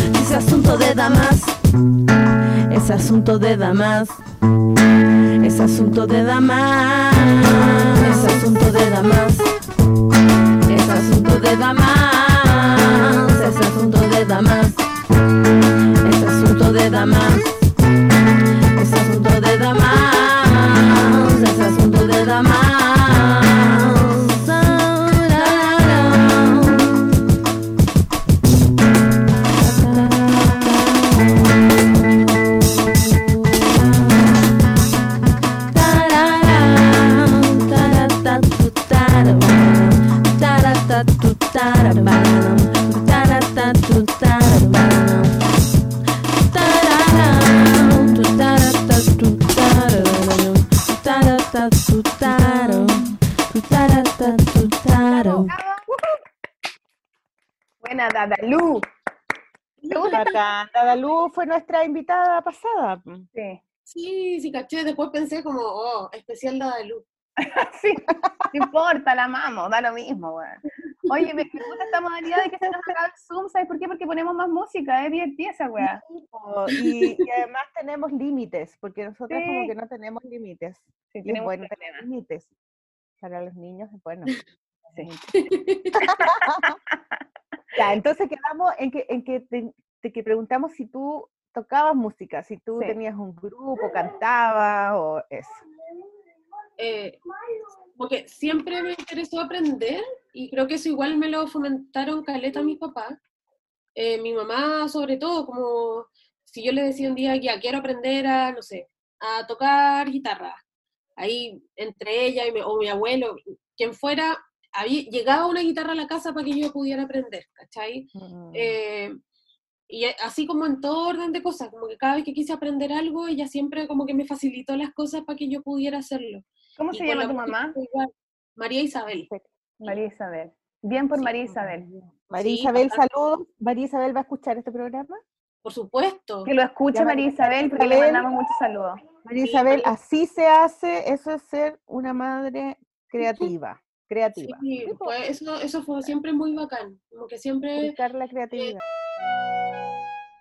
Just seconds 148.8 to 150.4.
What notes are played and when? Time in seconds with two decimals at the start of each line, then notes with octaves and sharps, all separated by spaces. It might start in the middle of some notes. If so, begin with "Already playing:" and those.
Already playing: E5
149.18 B2 F#3 B3 F#5
149.71 G#5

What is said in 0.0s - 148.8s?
Si es asunto de damas. Es asunto de damas. Es asunto de damas. Es asunto de damas. Es asunto de damas. Es asunto de damas. Es asunto de damas Buena Dadalú. Dadalú fue nuestra invitada pasada. Sí. Sí, sí, caché. Después pensé como, oh, especial Dalu. Sí, no importa, la amamos, da lo mismo, weón. Oye, me, gusta esta modalidad de que se nos acaba el Zoom, ¿sabes por qué? Porque ponemos más música, es divertida esa weá. Oh, Y, y además tenemos límites, porque nosotros Sí. como que no tenemos límites. Sí, Y es tenemos bueno límites. Para los niños es bueno. Sí. Ya, entonces quedamos en que, en que te, te- que preguntamos si tú tocabas música, si tú Sí. tenías un grupo, cantabas o eso. Eh, porque siempre me interesó aprender y creo que eso igual me lo fomentaron caleta mis papás. Eh, mi mamá sobre todo, como si yo le decía un día, ya quiero aprender a, no sé, a tocar guitarra. ahí entre ella y mi, o mi abuelo, quien fuera, había, llegaba una guitarra a la casa para que yo pudiera aprender, ¿cachai? Mm. Eh, y así como en todo orden de cosas, como que cada vez que quise aprender algo, ella siempre como que me facilitó las cosas para que yo pudiera hacerlo. ¿Cómo Y se llama la tu mamá? igual. María Isabel. María Isabel. Bien por Sí, María Isabel. María Sí, Isabel, saludos. María Isabel va a escuchar este programa. Por supuesto. Que lo escuche Ya, María Isabel porque le mandamos muchos saludos. María Isabel, así se hace, eso es ser una madre creativa, creativa. Sí, eso, eso fue siempre muy bacán. Como que siempre la eh, creatividad.